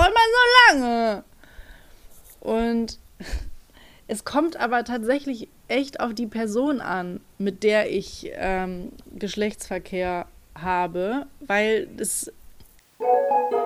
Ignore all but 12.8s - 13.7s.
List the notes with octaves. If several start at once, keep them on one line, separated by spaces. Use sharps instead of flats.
A4 B4 F#5
C#5
B4 G#5
G#4 A#4 F5 A#5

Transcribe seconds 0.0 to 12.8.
auch immer so lange. Und es kommt aber tatsächlich echt auf die Person an, mit der ich ähm, Geschlechtsverkehr habe, weil es